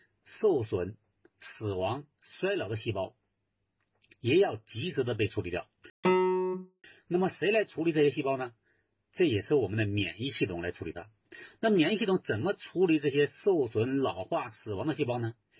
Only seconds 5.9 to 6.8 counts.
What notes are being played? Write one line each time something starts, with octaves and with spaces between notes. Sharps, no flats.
F#3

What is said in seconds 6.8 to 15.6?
那么谁来处理这些细胞呢？这也是我们的免疫系统来处理的。那免疫系统怎么处理这些受损、老化、死亡的细胞呢？